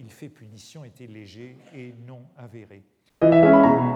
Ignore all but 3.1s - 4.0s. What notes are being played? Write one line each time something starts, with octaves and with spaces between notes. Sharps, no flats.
E3 D#5
E5
G#3 C#4 E5
B5
B2 A#5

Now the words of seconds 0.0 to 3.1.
il fait punition était léger et non avéré.